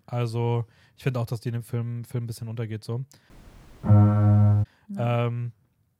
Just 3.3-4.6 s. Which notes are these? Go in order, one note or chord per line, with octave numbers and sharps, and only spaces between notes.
G#2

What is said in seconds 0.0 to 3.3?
Also ich finde auch, dass die in dem Film, Film ein bisschen untergeht so.